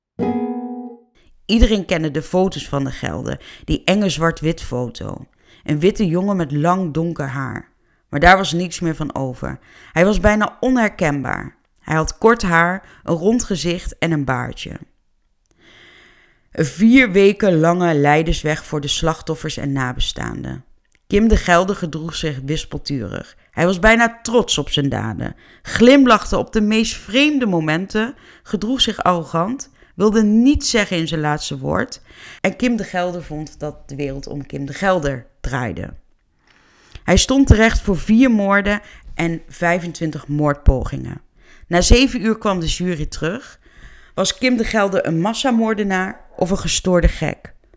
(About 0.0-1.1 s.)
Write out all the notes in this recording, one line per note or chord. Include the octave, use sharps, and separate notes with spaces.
A#3 B3 G#4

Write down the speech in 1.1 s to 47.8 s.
Iedereen kende de foto's van de Gelder, die enge zwart-wit foto. Een witte jongen met lang donker haar. Maar daar was niets meer van over. Hij was bijna onherkenbaar. Hij had kort haar, een rond gezicht en een baardje. Een vier weken lange leidersweg voor de slachtoffers en nabestaanden. Kim de Gelder gedroeg zich wispelturig. Hij was bijna trots op zijn daden, glimlachte op de meest vreemde momenten, gedroeg zich arrogant, wilde niets zeggen in zijn laatste woord. En Kim de Gelder vond dat de wereld om Kim de Gelder draaide. Hij stond terecht voor vier moorden en 25 moordpogingen. Na zeven uur kwam de jury terug. Was Kim de Gelder een massamoordenaar of een gestoorde gek?